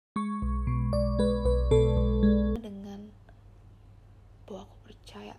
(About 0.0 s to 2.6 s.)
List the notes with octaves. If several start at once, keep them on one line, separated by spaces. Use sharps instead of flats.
G#3 C#6
B1
B2
B1 D5
G#3 B4
B1 B4
B2 A4
B1
G#3